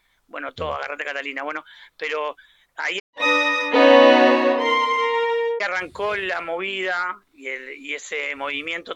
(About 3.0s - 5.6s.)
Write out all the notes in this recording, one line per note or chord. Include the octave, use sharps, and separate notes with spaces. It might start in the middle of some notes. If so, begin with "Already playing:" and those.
D4 B4 D#6 A#6
B3 C#4 D#4 F#4 C#5
A#4 C6
A#4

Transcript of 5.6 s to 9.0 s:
arrancó la movida y, el, y ese movimiento